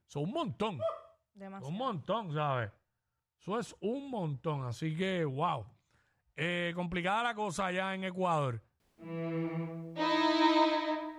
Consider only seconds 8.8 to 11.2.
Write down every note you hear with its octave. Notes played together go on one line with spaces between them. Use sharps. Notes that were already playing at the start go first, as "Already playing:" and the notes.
E3
D#4 E4